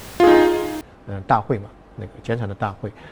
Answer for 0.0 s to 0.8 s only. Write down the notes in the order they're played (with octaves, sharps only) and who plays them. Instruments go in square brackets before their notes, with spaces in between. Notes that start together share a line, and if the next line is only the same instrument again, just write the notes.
[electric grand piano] F4
G#4
D#4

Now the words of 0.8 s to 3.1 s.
嗯大会嘛，那个减产的大会，